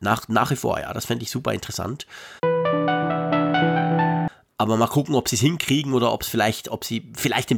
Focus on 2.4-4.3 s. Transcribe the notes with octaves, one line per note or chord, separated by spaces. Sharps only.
E3 B4
D5
D4
F#5
E3
E5
D4 E5
F#5
E3
G5
E3
A5